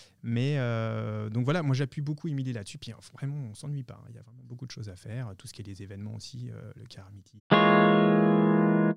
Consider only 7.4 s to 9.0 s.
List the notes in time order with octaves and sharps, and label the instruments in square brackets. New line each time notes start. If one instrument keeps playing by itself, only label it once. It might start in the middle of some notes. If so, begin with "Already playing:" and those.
[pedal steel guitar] E3 G#3 A#3 F4 C#5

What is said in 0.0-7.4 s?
Mais euh, donc voilà, moi j'appuie beaucoup Émilie là-dessus. Puis euh, vraiment, on s'ennuie pas. hein. Il y a vraiment beaucoup de choses à faire. Tout ce qui est les événements aussi, euh, le car